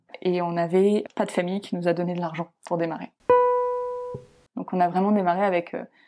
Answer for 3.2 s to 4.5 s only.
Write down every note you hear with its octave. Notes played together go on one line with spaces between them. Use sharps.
B4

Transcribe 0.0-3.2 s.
et on n'avait pas de famille qui nous a donné de l'argent pour démarrer.